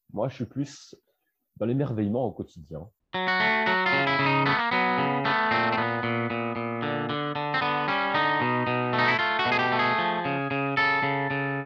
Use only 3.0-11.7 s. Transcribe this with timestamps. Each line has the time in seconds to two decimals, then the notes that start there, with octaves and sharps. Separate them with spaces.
3.14 F#3
3.28 F#4
3.40 A3
3.66 F#3 F#4
3.86 F4
3.93 C#3
4.07 E4
4.19 C#3
4.26 D#4
4.46 A3 B3
4.59 A#3
4.71 F#3 B3
4.98 C#3
5.25 A3 B3
5.51 A#2 C4
5.72 C4
5.77 A#2 B3
6.03 A#2
6.30 A#2
6.56 A#2
6.82 D3
7.09 D3
7.35 D3
7.54 C4
7.61 D3 B3
7.88 G3 C#4
8.14 D3 D#4
8.41 B2
8.67 B2
8.93 A3
8.99 D#4
9.08 E4
9.19 A3 F4
9.39 F#4
9.46 B2
9.52 G#4
9.59 G4
9.72 A3
9.79 G#4
9.98 F3
10.25 C#3
10.51 C#3
10.77 C#3 A4
11.03 C#3
11.30 C#3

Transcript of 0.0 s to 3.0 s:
Moi, je suis plus dans l'émerveillement au quotidien.